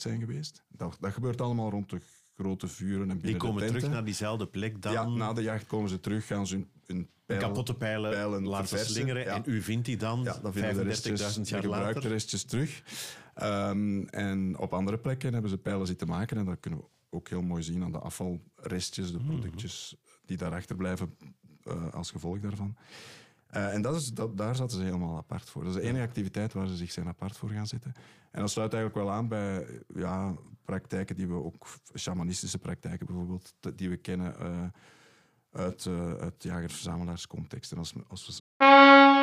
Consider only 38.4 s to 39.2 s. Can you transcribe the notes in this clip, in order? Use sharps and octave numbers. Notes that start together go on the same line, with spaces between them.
C#4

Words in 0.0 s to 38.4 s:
zijn geweest. Dat, dat gebeurt allemaal rond de grote vuren en Die komen terug naar diezelfde plek dan? Ja, na de jacht komen ze terug, gaan ze hun, kapotte pijlen, pijlen laten slingeren en u vindt die dan ja, 35.000 jaar later? de restjes terug. Um, en op andere plekken hebben ze pijlen zitten maken en dat kunnen we ook heel mooi zien aan de afvalrestjes, de mhm. productjes die daarachter blijven uh, als gevolg daarvan. Uh, en dat is, dat, daar zaten ze helemaal apart voor. Dat is de enige activiteit waar ze zich zijn apart voor gaan zitten. En dat sluit eigenlijk wel aan bij ja, praktijken die we ook, shamanistische praktijken bijvoorbeeld, die we kennen uh, uit, uh, uit jager-verzamelaarscontext. En als, als